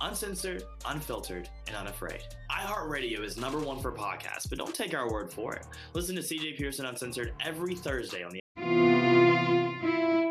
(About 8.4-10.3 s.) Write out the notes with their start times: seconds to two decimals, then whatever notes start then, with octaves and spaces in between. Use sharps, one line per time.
8.60 C3 E3 B3 F4
9.83 E4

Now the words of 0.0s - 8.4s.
uncensored, unfiltered, and unafraid. iHeartRadio is number one for podcasts, but don't take our word for it. Listen to CJ Pearson Uncensored every Thursday on the